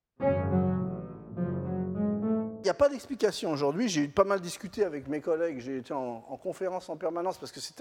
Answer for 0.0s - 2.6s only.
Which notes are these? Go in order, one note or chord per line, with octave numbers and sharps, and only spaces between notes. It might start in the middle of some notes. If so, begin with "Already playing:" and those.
G#1 F#2 C#3 C#4
F#3
A1 A2
F#1 F#2 C#3 F3
F#3
A1 G#2 G#3
A3